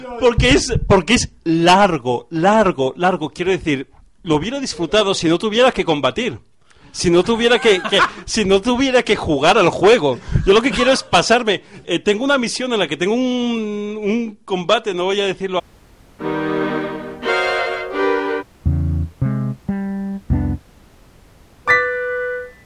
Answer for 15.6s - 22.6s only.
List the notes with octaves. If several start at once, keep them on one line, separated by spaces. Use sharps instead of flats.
D#3 G3 B3 D#4
F#4 A#4 C5 C#5 D#5 F5
D4 G4 A#4 B4
E2 C#3
C3 G#3
G3
C2 F2 B3 D4
B4 D6 A6 B6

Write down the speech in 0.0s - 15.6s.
porque, es, porque es largo, largo, largo. Quiero decir, lo hubiera disfrutado si no tuviera que combatir. Si no tuviera que, que- si no tuviera que jugar al juego. Yo lo que quiero es pasarme. eh, tengo una misión en la que tengo un, un combate, no voy a decirlo